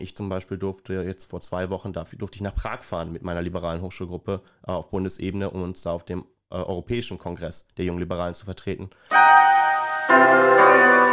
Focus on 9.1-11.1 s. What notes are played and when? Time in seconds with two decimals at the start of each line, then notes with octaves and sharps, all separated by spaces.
9.11 D#5 F#5 G5 A#5
10.09 C3 E3 F4 C6
10.58 B3 F#4 C#5 D5